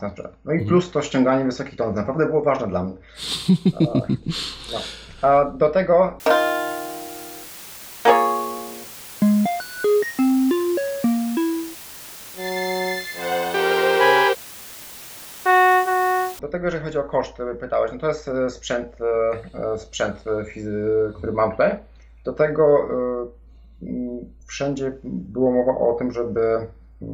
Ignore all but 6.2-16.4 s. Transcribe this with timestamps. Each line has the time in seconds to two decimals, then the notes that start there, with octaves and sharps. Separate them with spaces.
6.26 D#3 F4
8.05 A#3 F4 G#4 C#5
9.22 G#3
9.46 F5
9.60 F#6
9.84 G#4
10.02 A#6
10.19 C4
10.51 F4
10.77 C#5
11.04 A#3
11.37 E4
12.36 F#3 A6 C7
13.14 F2 C5 F#5
13.54 G4 A#4 C5
14.00 C#3 G#5 B5
15.46 F#4
15.87 F#4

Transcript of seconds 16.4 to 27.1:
do tego, jeżeli chodzi o koszty, pytałeś, no to jest e, sprzęt, e, sprzęt który mam tutaj. Do tego e, wszędzie było mowa o tym, żeby,